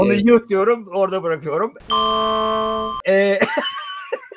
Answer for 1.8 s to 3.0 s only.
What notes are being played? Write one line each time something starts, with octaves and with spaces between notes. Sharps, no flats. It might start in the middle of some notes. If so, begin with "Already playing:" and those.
A3 C6 D6 G7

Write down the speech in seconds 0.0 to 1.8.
Onu evet. yutuyorum orada bırakıyorum.